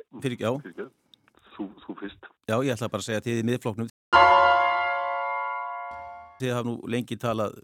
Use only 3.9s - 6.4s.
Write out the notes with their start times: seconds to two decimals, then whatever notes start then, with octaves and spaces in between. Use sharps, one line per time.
4.13 C#5 F5 A5 B5 C6 F6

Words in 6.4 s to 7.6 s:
þið hafa nú lengi talað